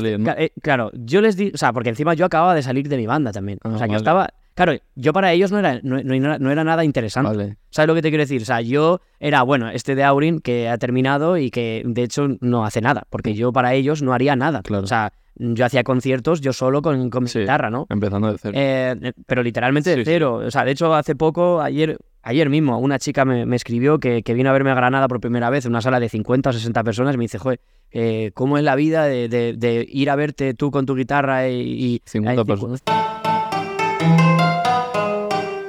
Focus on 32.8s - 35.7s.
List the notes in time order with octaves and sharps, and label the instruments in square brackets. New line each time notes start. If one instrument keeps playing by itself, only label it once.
[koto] A3
A3
G4
A4
E3
C5
F5
B3
G#3
G4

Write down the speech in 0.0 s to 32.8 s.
salir, ¿no? ca- eh, claro, yo les di, o sea, porque encima yo acababa de salir de mi banda también, Ah, o sea, que vale. estaba, claro, yo para ellos no era, no, no no era nada interesante, Vale. ¿Sabes lo que te quiero decir? O sea, yo era, bueno, este de Aurin que ha terminado y que de hecho no hace nada, porque yo para ellos no haría nada. Claro. O sea, yo hacía conciertos yo solo con, con mi Sí. guitarra, ¿no? Empezando de cero. Eh, pero literalmente Sí, de sí. cero. O sea, de hecho, hace poco, ayer, ayer mismo, una chica me, me escribió que, que vino a verme a Granada por primera vez en una sala de 50 o 60 personas y me dice, joder, eh, ¿cómo es la vida de, de- de ir a verte tú con tu guitarra y, y 50 hay personas.